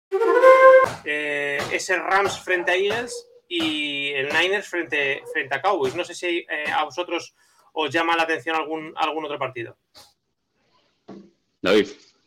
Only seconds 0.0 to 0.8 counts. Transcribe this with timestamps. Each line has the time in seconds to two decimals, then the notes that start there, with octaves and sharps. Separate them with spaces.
0.12 G4
0.19 A#4
0.26 F4
0.34 B4
0.41 C5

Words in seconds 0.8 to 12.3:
eh, ese Rams frente a Eagles y el Niners frente, frente a Cowboys. No sé si eh, a vosotros os llama la atención algún, algún otro partido. David.